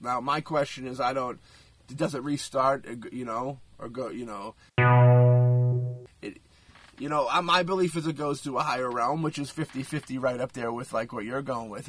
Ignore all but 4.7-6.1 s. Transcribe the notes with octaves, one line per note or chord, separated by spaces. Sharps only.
B2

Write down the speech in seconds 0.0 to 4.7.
Now my question is, I don't. Does it restart? You know, or go? You know,